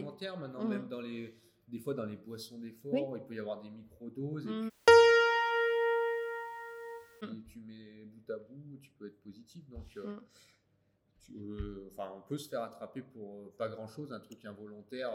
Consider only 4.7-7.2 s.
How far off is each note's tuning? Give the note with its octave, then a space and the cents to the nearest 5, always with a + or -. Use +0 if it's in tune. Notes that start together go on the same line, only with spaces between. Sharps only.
A#4 -10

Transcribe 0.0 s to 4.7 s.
alimentaires, maintenant même dans les, des fois dans les boissons d'effort, Oui. il peut y avoir des microdoses Mhm.